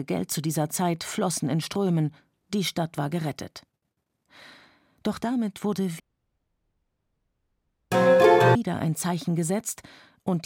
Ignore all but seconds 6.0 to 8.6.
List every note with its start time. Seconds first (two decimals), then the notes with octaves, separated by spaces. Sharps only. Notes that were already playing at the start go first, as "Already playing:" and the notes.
7.92 F#3 C4
8.20 F4 F#4 A4
8.40 B2 F3 G3